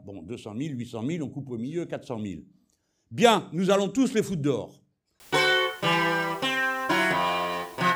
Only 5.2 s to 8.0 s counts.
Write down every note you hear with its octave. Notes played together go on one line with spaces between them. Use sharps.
F#4 A4 C5
E3 G3
C4
F#3 E4 F4
F2
C3 F3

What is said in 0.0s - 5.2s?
Bon, 200 000, 800 000, on coupe au milieu 400 000. Bien, nous allons tous les foutre dehors.